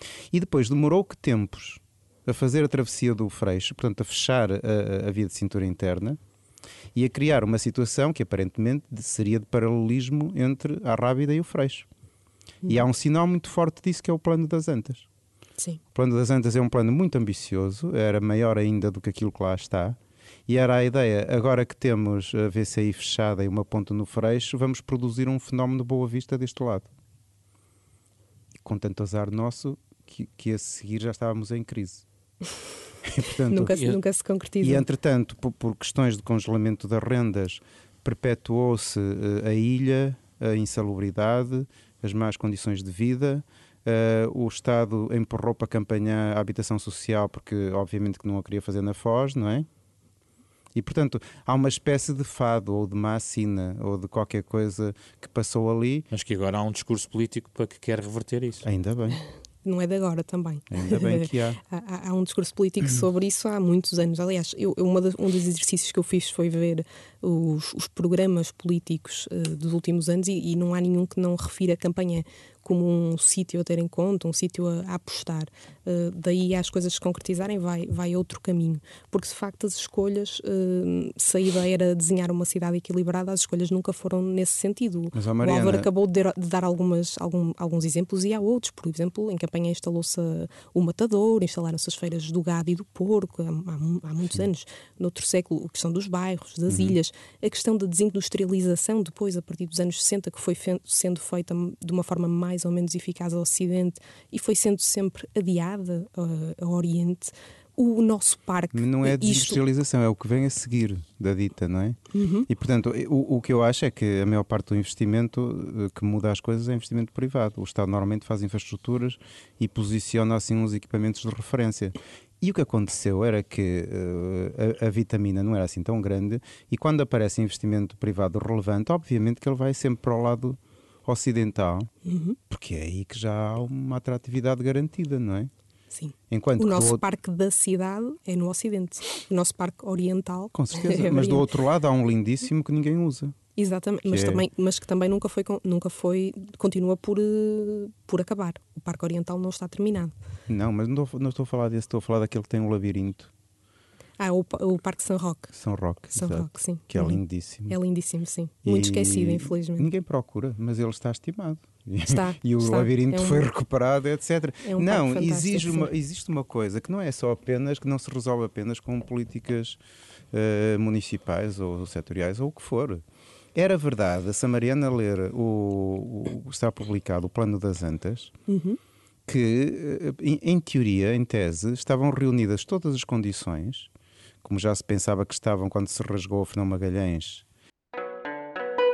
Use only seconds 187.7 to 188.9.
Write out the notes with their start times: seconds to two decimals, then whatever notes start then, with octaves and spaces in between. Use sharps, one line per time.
187.94 F#3 B3
188.25 D3
188.56 F#3 B3
188.78 B4